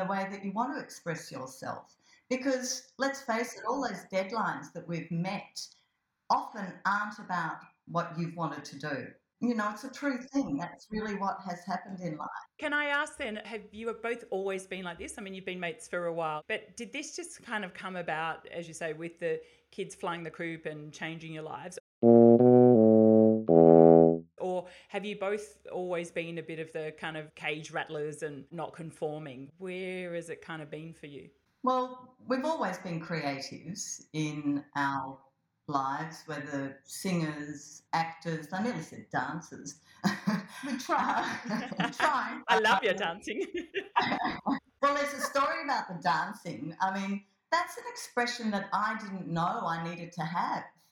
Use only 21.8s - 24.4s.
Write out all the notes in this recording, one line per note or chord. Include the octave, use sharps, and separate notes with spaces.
A#2
B2
A2
E2